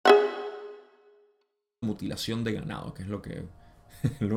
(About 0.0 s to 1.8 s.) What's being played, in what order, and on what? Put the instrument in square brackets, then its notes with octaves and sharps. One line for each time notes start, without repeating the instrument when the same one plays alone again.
[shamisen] G#4 E5 F#5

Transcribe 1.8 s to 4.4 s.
mutilación de ganado, que es lo que lo